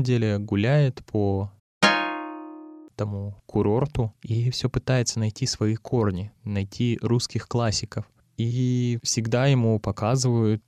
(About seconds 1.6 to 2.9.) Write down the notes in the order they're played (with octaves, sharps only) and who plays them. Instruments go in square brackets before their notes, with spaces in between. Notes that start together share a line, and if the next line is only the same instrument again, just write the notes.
[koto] D#4 F4 C#5 G#5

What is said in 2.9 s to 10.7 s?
тому курорту и все пытается найти свои корни, найти русских классиков. И всегда ему показывают,